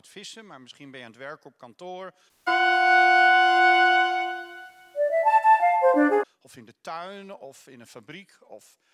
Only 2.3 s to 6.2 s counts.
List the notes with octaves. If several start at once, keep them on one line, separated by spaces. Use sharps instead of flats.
F4 F#5
D5
E5
A5
A5
F5
C5
D4
G#4